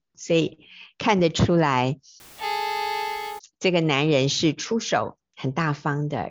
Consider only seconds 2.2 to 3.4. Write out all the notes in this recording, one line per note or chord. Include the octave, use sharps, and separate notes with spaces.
G#4 A4